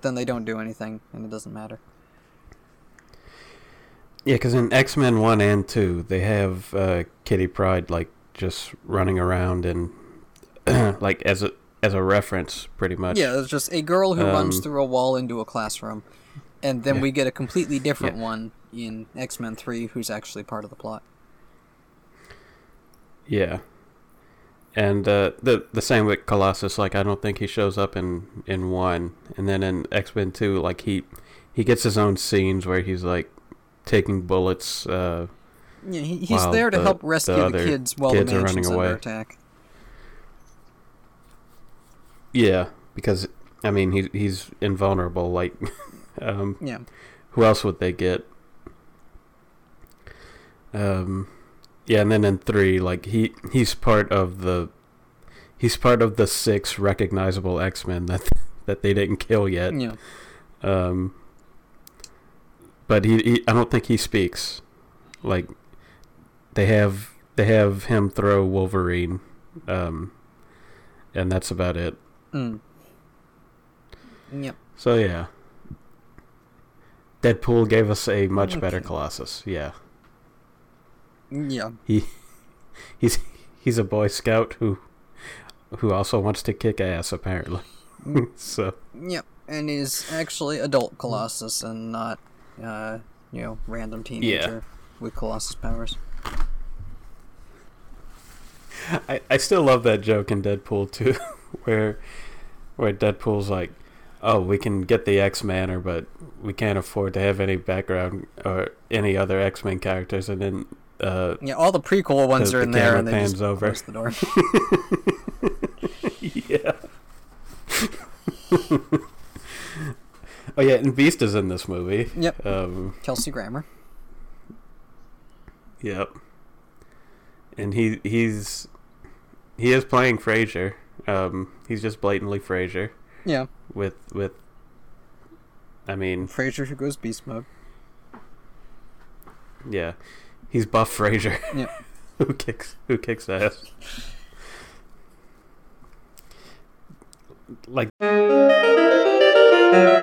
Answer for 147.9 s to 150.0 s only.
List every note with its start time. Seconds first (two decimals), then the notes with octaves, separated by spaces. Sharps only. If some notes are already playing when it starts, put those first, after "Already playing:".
148.02 G#3
148.29 C#4
148.49 D#5
148.63 A#4
148.77 E4
148.91 C5
149.05 G4
149.21 D5
149.35 A#4
149.52 F4
149.72 F#3
149.87 E5